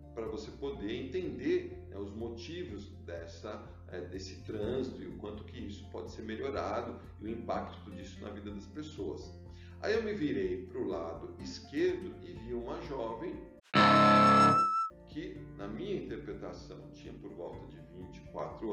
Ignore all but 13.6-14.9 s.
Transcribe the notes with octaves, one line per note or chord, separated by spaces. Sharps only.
C#2 G#2 E6